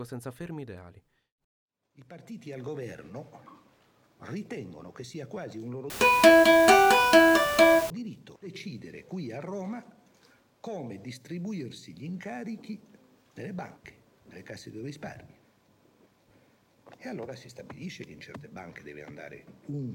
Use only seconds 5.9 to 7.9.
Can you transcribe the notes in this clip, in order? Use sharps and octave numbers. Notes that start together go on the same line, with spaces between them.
B4
E4
E4
G4 F#5
B4
E4
D5
E4